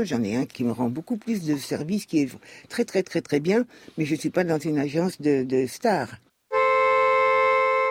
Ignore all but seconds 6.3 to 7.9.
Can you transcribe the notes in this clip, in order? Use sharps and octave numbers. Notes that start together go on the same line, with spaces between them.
A4 C5